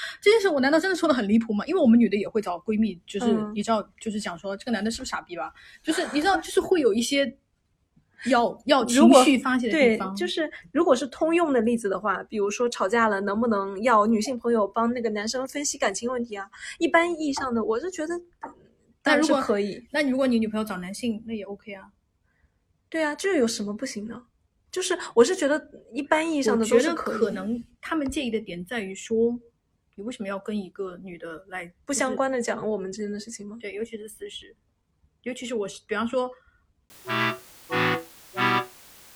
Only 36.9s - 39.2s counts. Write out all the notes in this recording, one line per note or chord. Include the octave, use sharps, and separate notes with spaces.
B2 A3 E4 G4
A2 E3 B3 D4 F#4
B2 G3 B3 E4 G4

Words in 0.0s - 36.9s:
这件事我难道真的说的很离谱吗？因为我们女的也会找闺蜜，就是、嗯你知道，就是讲说这个男的是不是傻逼吧？就是你知道，就是会有一些要要情如果绪发泄的地对方，，就是如果是通用的例子的话，比如说吵架了，能不能要女性朋友帮那个男生分析感情问题啊？一般意义上的，我是觉得，但如果可以。那如果你女朋友找男性，那也 OK 啊。对啊，这有什么不行呢？就是我是觉得一般意义上的我觉得都是可可能他们介意的点在于说，你为什么要跟一个女的来不相？关的讲我们之间的事情吗？对，尤其是私事，尤其是我是，比方说，